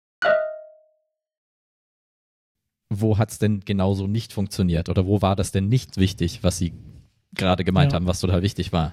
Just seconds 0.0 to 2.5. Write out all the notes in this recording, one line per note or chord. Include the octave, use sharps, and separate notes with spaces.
D#5 E5 F6 F#6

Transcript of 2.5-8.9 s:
wo hat es denn genauso nicht funktioniert oder wo war das denn nicht wichtig, was Sie gerade gemeint ja. haben, was total wichtig war.